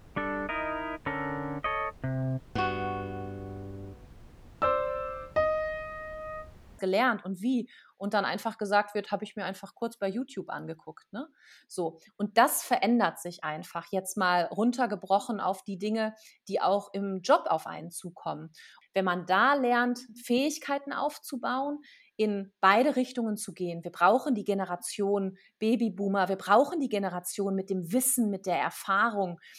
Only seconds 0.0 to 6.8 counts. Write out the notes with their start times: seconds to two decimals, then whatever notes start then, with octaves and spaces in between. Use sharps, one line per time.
0.16 G3 D4 A4
0.49 D#4 E4 A#4 D#5
1.06 D3 C#4 A4 A#4
1.64 A4 C#5 D#5
2.04 C3
2.55 G2 B3 F#4
4.62 C5 D5 E6
5.36 D#5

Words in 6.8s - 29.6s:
gelernt und wie? Und dann einfach gesagt wird, habe ich mir einfach kurz bei YouTube angeguckt. Ne? So. Und das verändert sich einfach jetzt mal runtergebrochen auf die Dinge, die auch im Job auf einen zukommen. Wenn man da lernt, Fähigkeiten aufzubauen, in beide Richtungen zu gehen. Wir brauchen die Generation Babyboomer, wir brauchen die Generation mit dem Wissen, mit der Erfahrung,